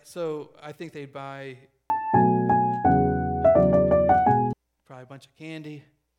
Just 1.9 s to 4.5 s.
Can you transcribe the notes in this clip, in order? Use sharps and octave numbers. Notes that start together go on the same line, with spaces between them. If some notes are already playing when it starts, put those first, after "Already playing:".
Already playing: A5
B2 F#3 A3 G#5
G#5
E2 C#3 F#3 F#5
E5
E2 C#3 F#3 D5
D5
D5
F#5
B2 G#3 G#5